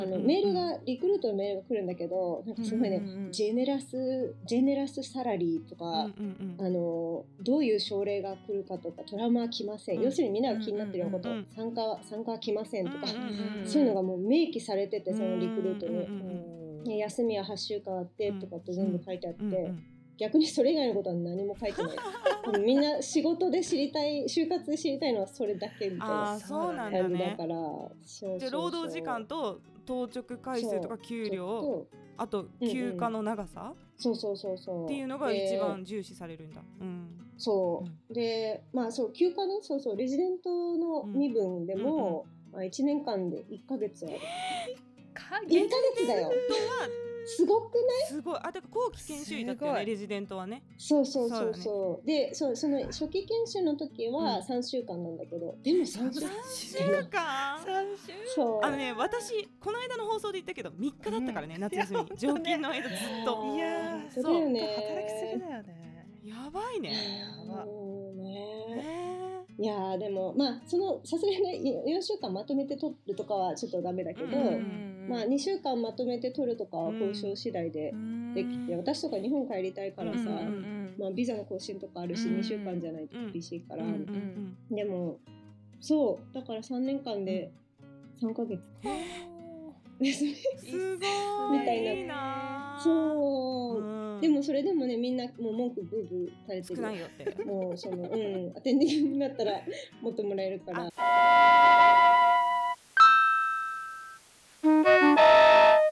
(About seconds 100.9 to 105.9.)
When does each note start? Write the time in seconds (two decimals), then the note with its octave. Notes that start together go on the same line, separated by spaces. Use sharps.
101.03 F5 B5
102.97 E6 G6
104.64 D#4
104.85 F#4 D#5
105.01 D4
105.18 D#5 E5 A5 A#5